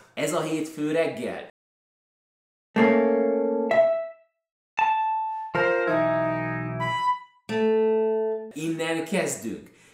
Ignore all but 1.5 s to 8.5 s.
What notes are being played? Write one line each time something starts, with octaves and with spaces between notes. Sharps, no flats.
A3 A#3 C#4
E5
A5
F3 A#4 C5
B1 E3 D#4 E4
B5
A3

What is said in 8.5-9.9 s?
Innen kezdünk.